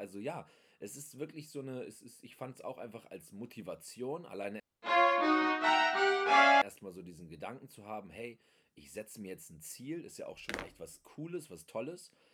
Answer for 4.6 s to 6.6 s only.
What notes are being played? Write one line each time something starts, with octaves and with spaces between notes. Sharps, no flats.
F4 C#5
D#4 F#4
E5 F#5 G5 A#5
G4 F#5
C#4 D5 E5 F5 G#5